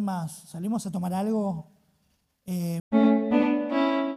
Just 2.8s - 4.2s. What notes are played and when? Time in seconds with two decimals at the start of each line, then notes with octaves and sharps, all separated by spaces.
2.92 A3 C#4
3.31 B3 D4
3.70 C#4 E4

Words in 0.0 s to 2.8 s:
más. Salimos a tomar algo. Eh,